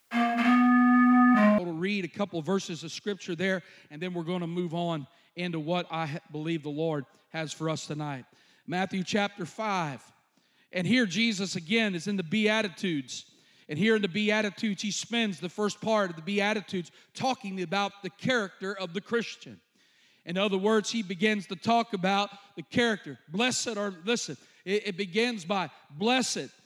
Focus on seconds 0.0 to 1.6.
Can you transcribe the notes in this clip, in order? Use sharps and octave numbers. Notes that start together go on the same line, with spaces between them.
A#3
A#3
B3
G#3